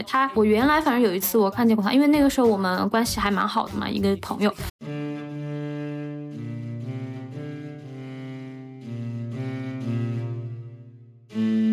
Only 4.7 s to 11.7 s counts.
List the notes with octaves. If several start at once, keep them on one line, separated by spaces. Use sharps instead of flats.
D3
D3
A#2
C3
D3
C3
A#2
C3
A#2
A2 A3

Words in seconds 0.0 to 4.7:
他我原来反正有一次我看见过他，因为那个时候我们。嗯，关系还蛮好的嘛，一个朋友。